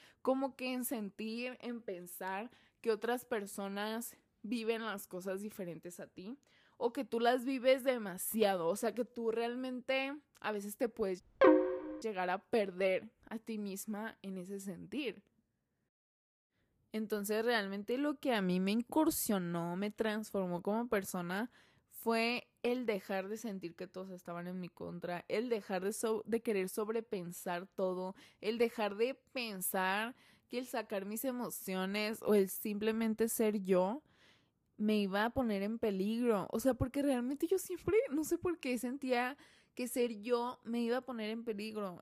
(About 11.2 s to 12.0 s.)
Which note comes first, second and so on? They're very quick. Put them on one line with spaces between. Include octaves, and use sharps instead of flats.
C5 F#4 D#4